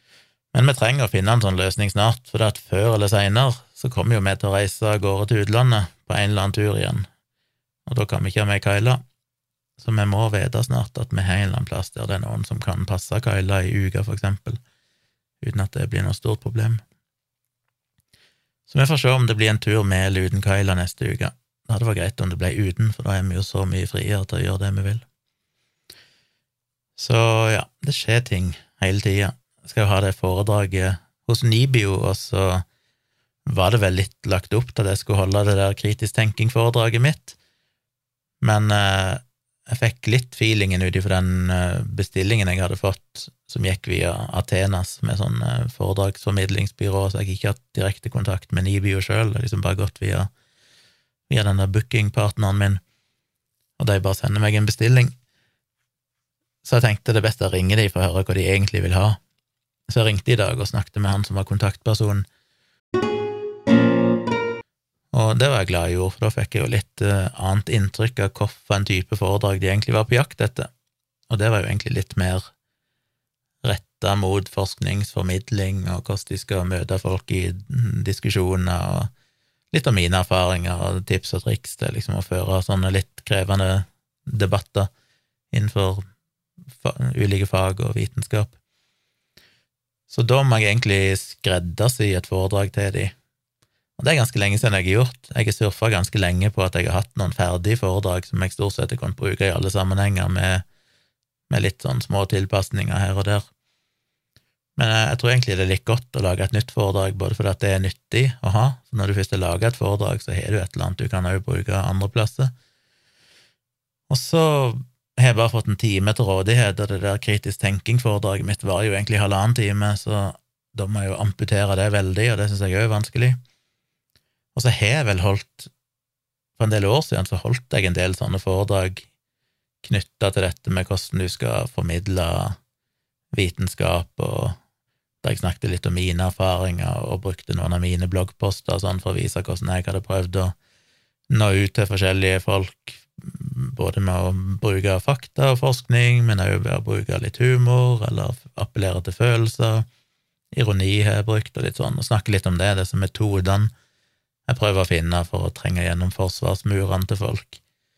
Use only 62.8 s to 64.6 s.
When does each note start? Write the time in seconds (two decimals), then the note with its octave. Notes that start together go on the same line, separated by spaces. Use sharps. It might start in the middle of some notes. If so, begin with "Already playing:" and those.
62.94 F#4
63.02 G#4
63.67 A#2 F3 A#3 C#4
64.27 B4
64.31 A#4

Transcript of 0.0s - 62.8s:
Men vi trenger å finne en sånn løsning snart, for det at før eller seinere så kommer jo vi til å reise av gårde til utlandet på en eller annen tur igjen, og da kan vi ikke ha med Kyla. Så vi må vite snart at vi har en eller annen plass der det er noen som kan passe Kyla i uka, for eksempel, uten at det blir noe stort problem. Så vi får se om det blir en tur med eller uten Kyla neste uke. Det hadde vært greit om det ble uten, for da er vi jo så mye friere til å gjøre det vi vil. Så ja, det skjer ting hele tida. Jeg skal jo ha det foredraget hos Nibio, og så var det vel litt lagt opp til at jeg skulle holde det der kritisk tenking-foredraget mitt, men eh, jeg fikk litt feelingen ut ifra den eh, bestillingen jeg hadde fått, som gikk via Atenas, med sånn eh, foredragsformidlingsbyrå, så jeg ikke hatt direkte kontakt med Nibio sjøl, liksom bare gått via, via denne bookingpartneren min, og de bare sender meg en bestilling. Så jeg tenkte det er best å ringe dem for å høre hva de egentlig vil ha. Så jeg ringte i dag og snakket med han som var kontaktperson,